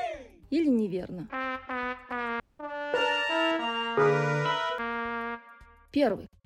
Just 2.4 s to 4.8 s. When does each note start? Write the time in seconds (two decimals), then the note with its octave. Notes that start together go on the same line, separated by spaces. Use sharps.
2.60 D4
2.94 A#4 B4 A5 A#5
3.29 E4
3.59 A#3 A#5
3.97 D3 G#4 A#4 B4
4.45 E5 B5